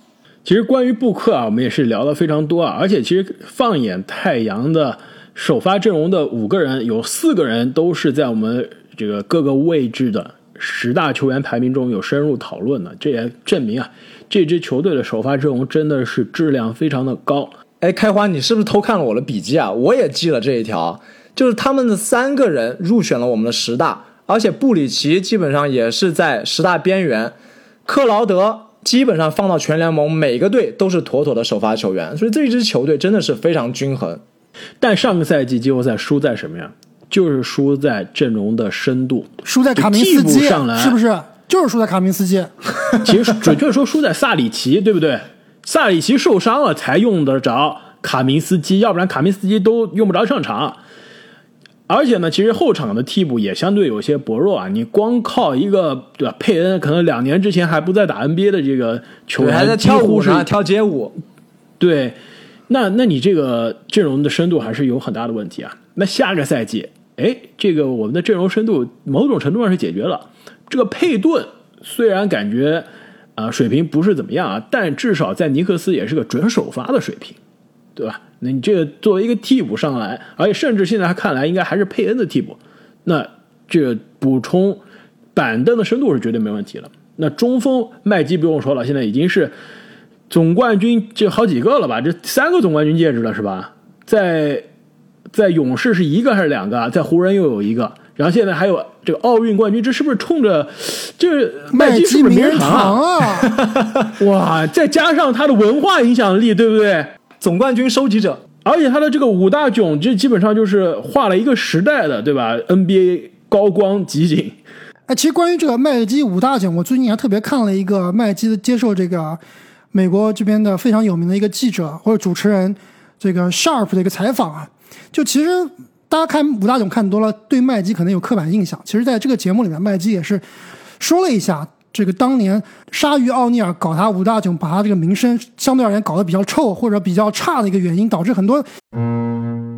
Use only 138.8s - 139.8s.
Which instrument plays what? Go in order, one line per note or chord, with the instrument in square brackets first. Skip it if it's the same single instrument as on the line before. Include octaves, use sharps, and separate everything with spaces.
[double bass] A#2